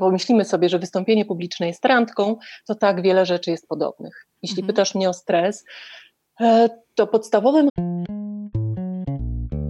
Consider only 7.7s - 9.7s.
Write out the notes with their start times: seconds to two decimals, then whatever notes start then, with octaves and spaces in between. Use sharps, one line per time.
7.78 F3
8.09 G#3
8.55 A2
8.77 F#3
9.07 C#3
9.19 A#1
9.52 D2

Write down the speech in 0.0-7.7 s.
pomyślimy sobie, że wystąpienie publiczne jest randką, to tak wiele rzeczy jest podobnych. Jeśli mhm. pytasz mnie o stres, to podstawowym